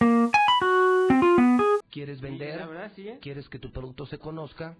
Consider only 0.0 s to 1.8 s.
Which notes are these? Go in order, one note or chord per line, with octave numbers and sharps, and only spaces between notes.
A#3
G#5
B5
F#4
C4
F4
B3
G#4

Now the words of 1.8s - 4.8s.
¿Quieres Sí, vender? la verdad, sí, ¿eh? ¿Quieres que tu producto se conozca?